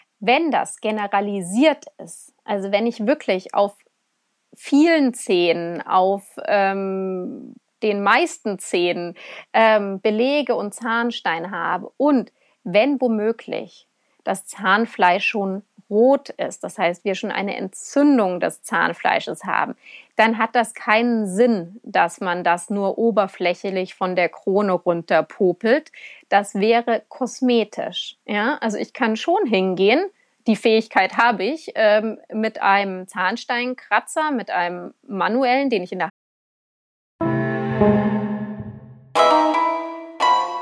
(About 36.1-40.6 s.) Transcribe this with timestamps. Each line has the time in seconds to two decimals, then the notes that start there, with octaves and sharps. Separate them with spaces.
37.21 C3 A3 E4
37.81 G#3
39.15 E3 G#3 B3 E5
39.30 D#4
39.54 E4
40.20 F3 F#4 B5